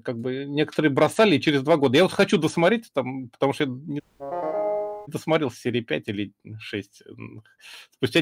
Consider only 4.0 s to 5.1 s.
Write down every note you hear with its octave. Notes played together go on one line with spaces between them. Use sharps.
C#3
F3
D#3
G#3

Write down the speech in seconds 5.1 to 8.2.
досмотрел серии 5 или 6, спустя